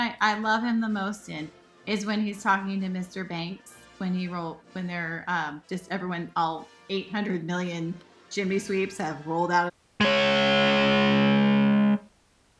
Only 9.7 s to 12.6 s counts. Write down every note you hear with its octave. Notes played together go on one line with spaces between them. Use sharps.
G#3 C#5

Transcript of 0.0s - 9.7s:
I, I love him the most in, is when he's talking to Mr. Banks when he roll when they're um, just everyone all 800 million chimney sweeps have rolled out